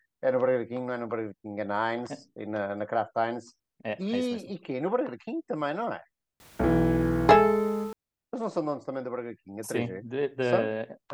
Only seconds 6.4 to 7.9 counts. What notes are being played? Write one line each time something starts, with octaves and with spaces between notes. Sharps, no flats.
B1 E3
G#3 G#4 A4 E5